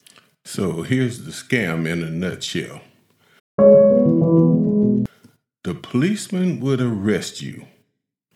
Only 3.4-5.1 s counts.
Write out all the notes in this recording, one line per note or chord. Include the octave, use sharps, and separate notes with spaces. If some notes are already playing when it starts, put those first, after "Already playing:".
G#3 C#5
G#3
B3
E3
E3
B3
G#3
G#3
B2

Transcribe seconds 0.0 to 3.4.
So here's the scam in a nutshell